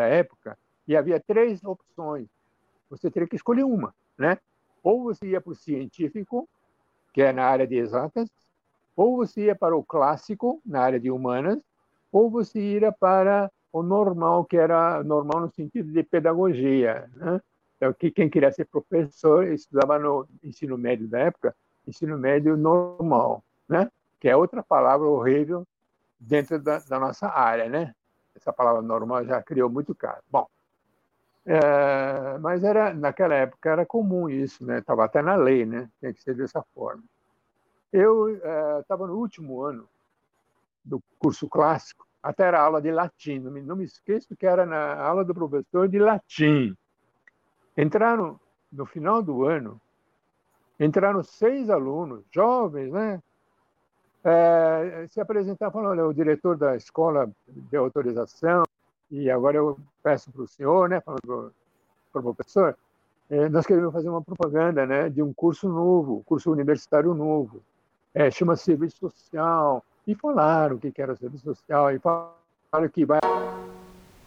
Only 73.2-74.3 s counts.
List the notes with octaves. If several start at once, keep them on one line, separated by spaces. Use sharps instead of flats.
F#3 A#4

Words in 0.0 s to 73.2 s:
época, e havia três opções. Você teria que escolher uma, né? Ou você ia para o científico, que é na área de exatas, ou você ia para o clássico, na área de humanas, ou você ia para o normal, que era normal no sentido de pedagogia, né? Então, quem queria ser professor estudava no ensino médio da época, ensino médio normal, né? Que é outra palavra horrível dentro da, da, nossa área, né? Essa palavra normal já criou muito caso. Bom, é, mas era naquela época era comum isso, né? Estava até na lei, né? Tem que ser dessa forma. Eu estava é, no último ano do curso clássico, até era aula de latim. Não me, não me esqueço que era na aula do professor de latim. Entraram no final do ano, entraram seis alunos, jovens, né? É, se apresentar falando, olha, o diretor da escola deu autorização e agora eu peço para o senhor, né, para o professor, é, nós queremos fazer uma propaganda, né, de um curso novo, curso universitário novo, é, chama Serviço Social, e falaram o que era Serviço Social, e falaram que vai